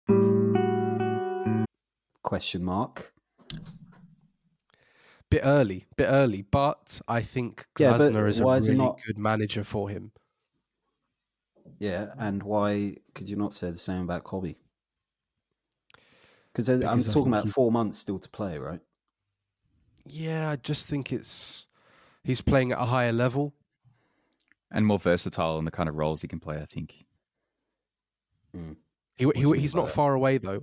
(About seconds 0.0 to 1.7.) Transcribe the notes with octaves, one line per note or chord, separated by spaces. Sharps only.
A2 G3
F#4
F#4
A2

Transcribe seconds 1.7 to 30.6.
Question mark bit early, bit early, but I think Glasner yeah, is a really not... good manager for him. Yeah, and why could you not say the same about Kobbie? Because I'm talking about he's... four months still to play, right? Yeah, I just think it's he's playing at a higher level and more versatile in the kind of roles he can play. I think. Mm. He, he he's not far away though.